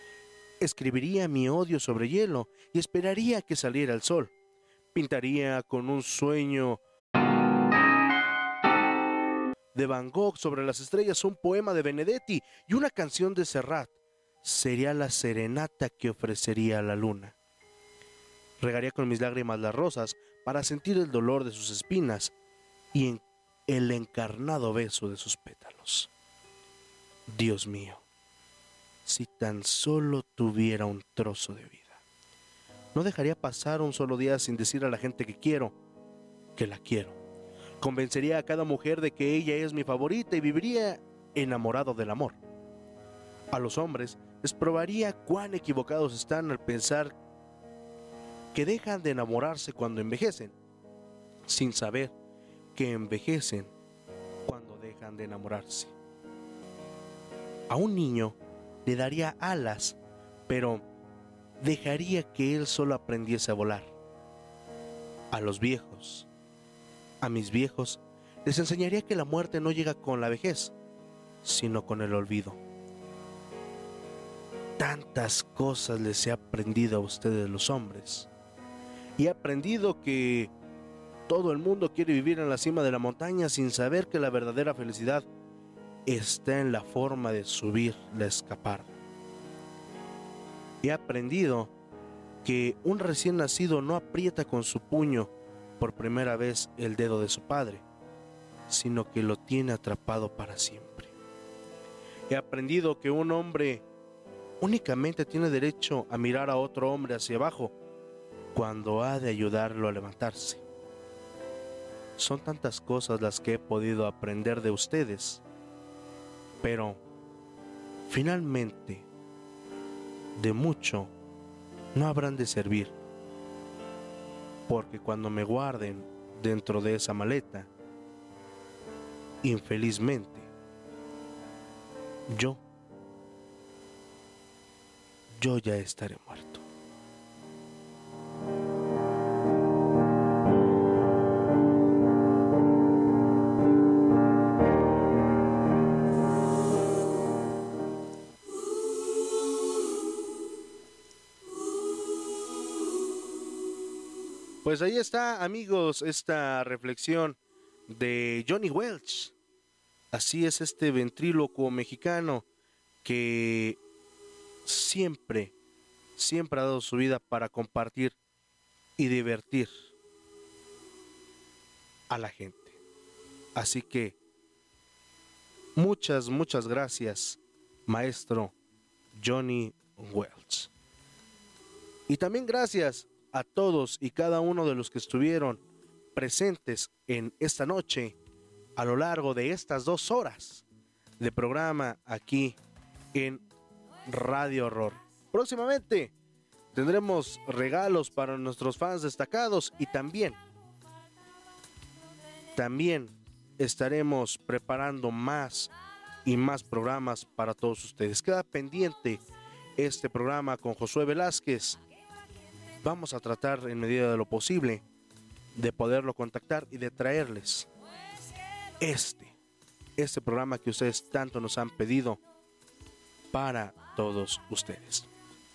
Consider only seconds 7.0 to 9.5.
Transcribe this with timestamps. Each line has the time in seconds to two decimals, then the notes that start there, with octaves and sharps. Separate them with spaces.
7.15 B2 D3 D#3 F#3 G#3 F4
7.72 C#4 D#4 E4 G#4 D#5
8.09 F#5 C6
8.64 C4 D#4 F#4 G4 A4